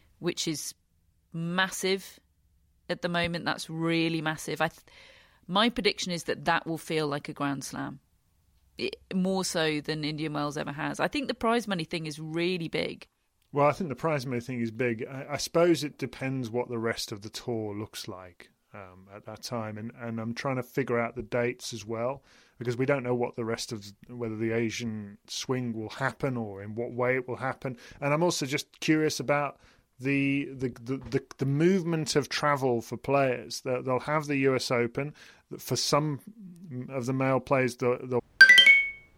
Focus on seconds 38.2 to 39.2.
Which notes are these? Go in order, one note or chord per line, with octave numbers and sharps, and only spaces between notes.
G6
B6
G7
C#7